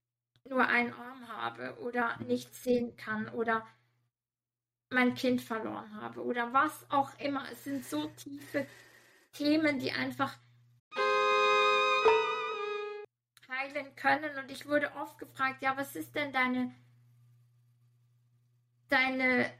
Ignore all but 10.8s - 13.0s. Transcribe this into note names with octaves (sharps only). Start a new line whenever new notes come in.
G#4 C5 D#6
A4 B4 A#5
G#4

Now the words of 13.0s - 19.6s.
heilen können. Und ich wurde oft gefragt, ja, was ist denn deine, deine